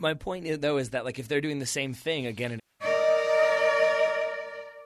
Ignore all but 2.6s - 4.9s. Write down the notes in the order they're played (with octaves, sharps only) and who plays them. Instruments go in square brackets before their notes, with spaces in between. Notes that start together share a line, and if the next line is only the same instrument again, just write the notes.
[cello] A#4 D5 [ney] D#5